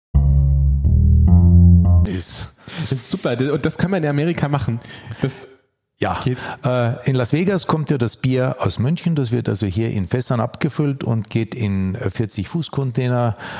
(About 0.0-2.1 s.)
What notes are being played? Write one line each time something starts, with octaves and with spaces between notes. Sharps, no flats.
C#2
D#1
F2
F2